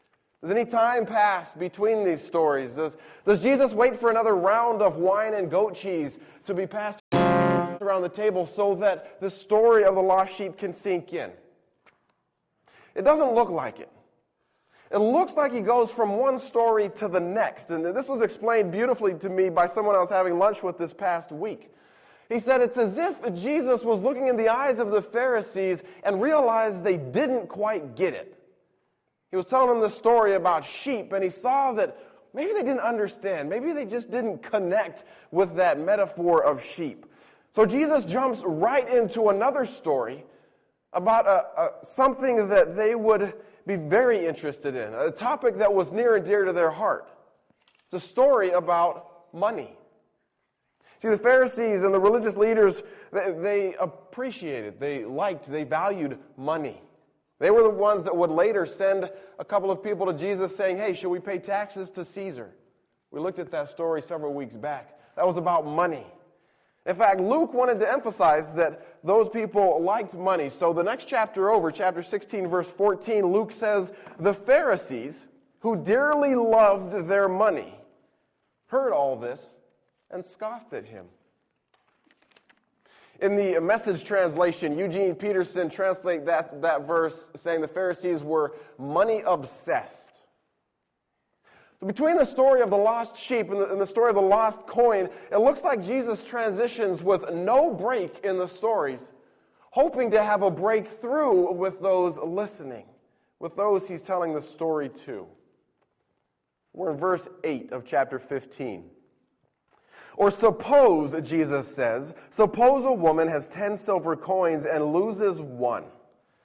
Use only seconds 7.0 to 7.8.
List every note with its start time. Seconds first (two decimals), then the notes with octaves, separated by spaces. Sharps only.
7.13 C#3 F3 F#3 G#3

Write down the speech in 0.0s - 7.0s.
Does any time pass between these stories? Does, does Jesus wait for another round of wine and goat cheese to be passed